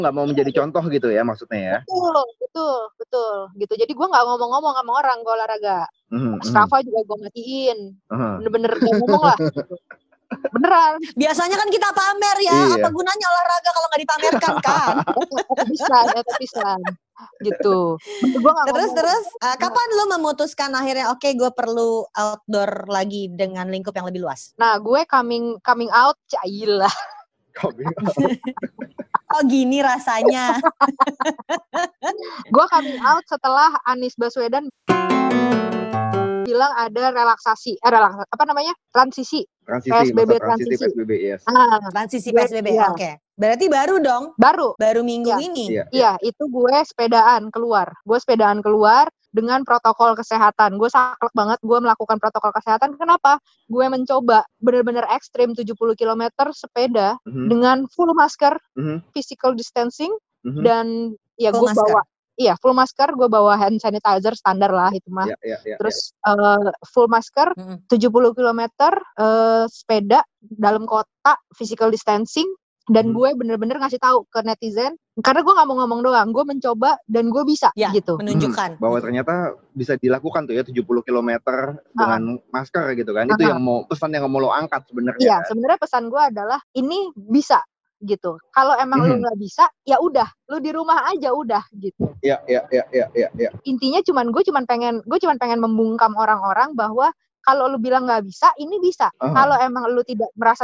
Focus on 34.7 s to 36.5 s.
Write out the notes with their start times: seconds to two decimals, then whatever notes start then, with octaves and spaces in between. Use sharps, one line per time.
34.89 F#3 F4
35.10 A3 C4
35.31 A#2 B3
35.52 F#3 A3
35.72 A3
35.93 A2
36.13 G3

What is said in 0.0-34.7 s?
nggak mau menjadi contoh gitu ya maksudnya ya? betul betul betul gitu jadi gue nggak ngomong-ngomong sama orang gue olahraga mhm, Strava juga gue matiin mhm. bener-bener gak ngomong lah gitu. beneran Biasanya kan kita pamer ya. Iya. Apa gunanya olahraga kalau nggak dipamerkan kan? bisa ada bisa gitu terus terus uh, kapan lu memutuskan akhirnya oke gue perlu outdoor lagi dengan lingkup yang lebih luas? nah gue coming coming out cailah Coming Oh gini rasanya. gue coming out setelah Anies Baswedan